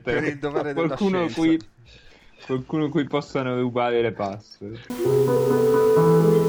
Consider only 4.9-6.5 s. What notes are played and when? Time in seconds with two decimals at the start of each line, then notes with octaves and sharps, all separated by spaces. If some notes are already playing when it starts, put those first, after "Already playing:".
Already playing: B3
4.98 F4
5.04 C3 G#4
5.27 B3 B4
5.35 A4
5.43 G#4
5.50 B3 A4
5.74 B3
5.96 E3
6.20 G#3